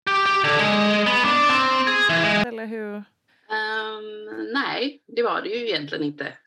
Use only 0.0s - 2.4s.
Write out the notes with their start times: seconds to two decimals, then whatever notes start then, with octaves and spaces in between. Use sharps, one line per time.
0.07 G4
0.26 G4
0.44 D3
0.59 G#3
1.06 B3
1.25 D4
1.50 C4
1.87 G#4
2.09 E3
2.24 G#3